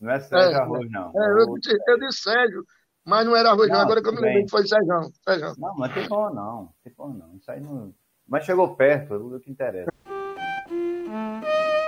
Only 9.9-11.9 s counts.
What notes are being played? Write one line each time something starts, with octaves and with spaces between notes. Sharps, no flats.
G4
G5
F4
A3
D#5